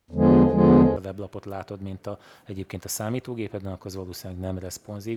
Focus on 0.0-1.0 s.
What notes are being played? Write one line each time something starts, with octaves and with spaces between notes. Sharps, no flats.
E2 D3 F3 G#3
E2 D3 F3 G#3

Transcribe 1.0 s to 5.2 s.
a weblapot látod, mint a, egyébként a számítógépeden, akkor az valószínűleg nem responsív.